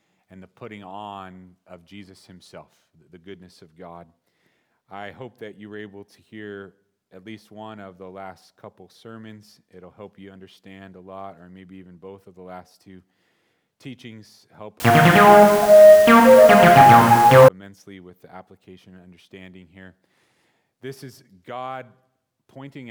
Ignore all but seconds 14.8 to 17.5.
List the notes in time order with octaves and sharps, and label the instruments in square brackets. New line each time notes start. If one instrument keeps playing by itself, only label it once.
[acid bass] A#2 [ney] F5
[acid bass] D#3
F3
G#3
[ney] F5
D#5
[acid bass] A#3
[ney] C5
D#5
[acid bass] G#3 [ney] F5
[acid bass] F3 [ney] F5
[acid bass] C3 [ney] G#5
[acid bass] A#2
[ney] G#5
[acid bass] C3 [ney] C5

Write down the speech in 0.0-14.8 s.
and the putting on of Jesus himself, the goodness of God. I hope that you were able to hear at least one of the last couple sermons. It'll help you understand a lot, or maybe even both of the last two teachings help